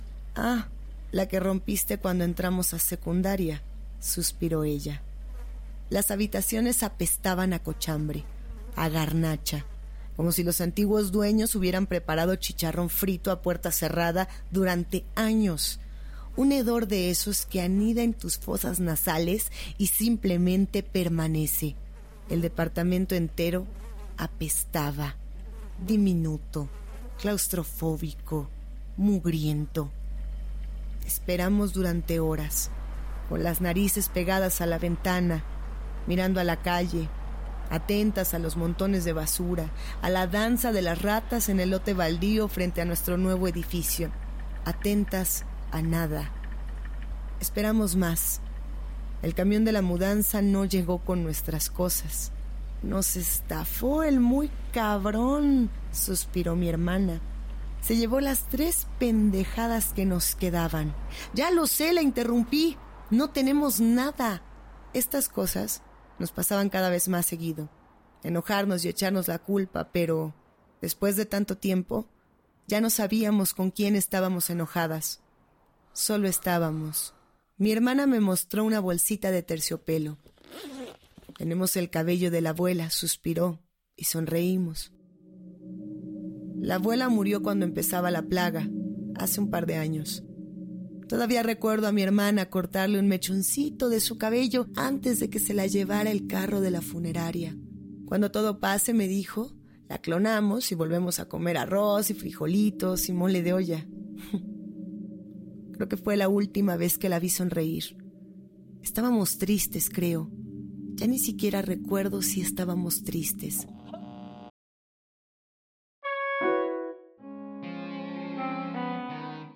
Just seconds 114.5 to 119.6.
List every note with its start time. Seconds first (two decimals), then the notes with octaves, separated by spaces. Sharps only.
116.04 C#5
116.41 E4 F#4 B4
117.20 G#3 C#4
117.63 F3
118.37 C4
118.74 B3
119.10 D#3